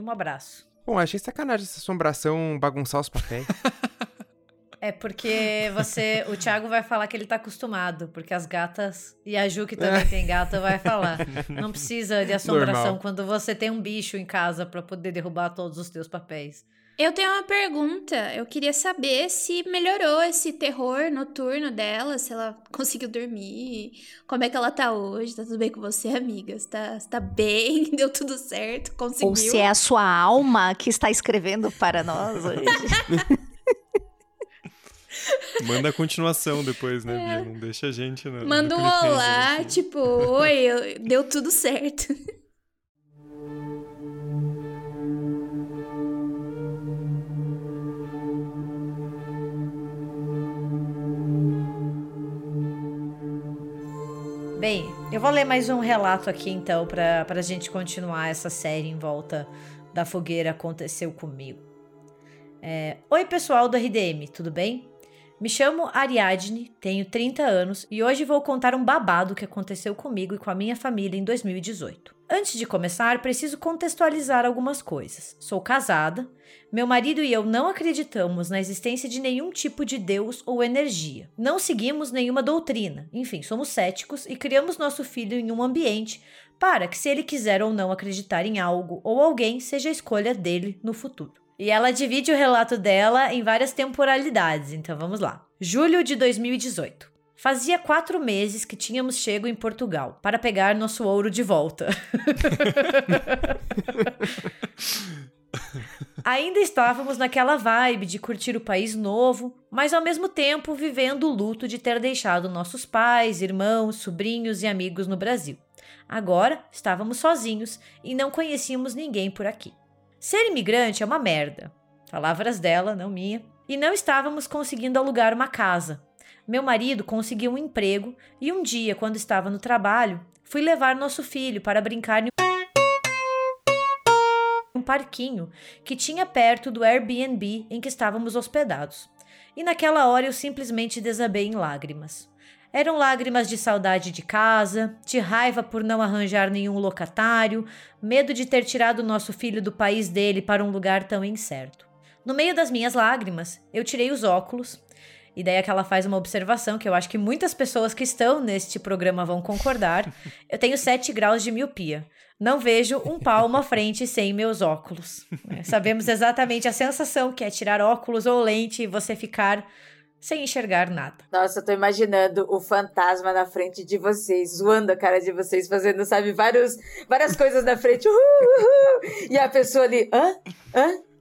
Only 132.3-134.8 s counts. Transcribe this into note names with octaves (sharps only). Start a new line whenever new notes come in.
F#4
C#5
C5
C#5
A#4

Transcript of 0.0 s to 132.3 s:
um abraço. Bom, achei sacanagem essa assombração bagunçar os papéis. É porque você, o Thiago vai falar que ele tá acostumado, porque as gatas e a Ju que também tem gata vai falar. Não precisa de assombração Normal. quando você tem um bicho em casa pra poder derrubar todos os teus papéis. Eu tenho uma pergunta. Eu queria saber se melhorou esse terror noturno dela, se ela conseguiu dormir, como é que ela tá hoje. Tá tudo bem com você, amiga? Você tá, você tá bem? Deu tudo certo? Conseguiu? Ou se é a sua alma que está escrevendo para nós hoje. Manda a continuação depois, né, Bia? Não deixa a gente. No, Manda um olá, aqui. tipo, oi, eu- deu tudo certo. Bem, eu vou ler mais um relato aqui então pra, pra gente continuar essa série em volta da fogueira Aconteceu Comigo. É, Oi, pessoal do RDM, tudo bem? Me chamo Ariadne, tenho 30 anos e hoje vou contar um babado que aconteceu comigo e com a minha família em 2018. Antes de começar, preciso contextualizar algumas coisas. Sou casada, meu marido e eu não acreditamos na existência de nenhum tipo de Deus ou energia. Não seguimos nenhuma doutrina. Enfim, somos céticos e criamos nosso filho em um ambiente para que, se ele quiser ou não acreditar em algo ou alguém, seja a escolha dele no futuro. E ela divide o relato dela em várias temporalidades, então vamos lá. Julho de 2018. Fazia quatro meses que tínhamos chego em Portugal para pegar nosso ouro de volta. Ainda estávamos naquela vibe de curtir o país novo, mas ao mesmo tempo vivendo o luto de ter deixado nossos pais, irmãos, sobrinhos e amigos no Brasil. Agora estávamos sozinhos e não conhecíamos ninguém por aqui. Ser imigrante é uma merda. palavras dela, não minha, e não estávamos conseguindo alugar uma casa. Meu marido conseguiu um emprego e um dia, quando estava no trabalho, fui levar nosso filho para brincar em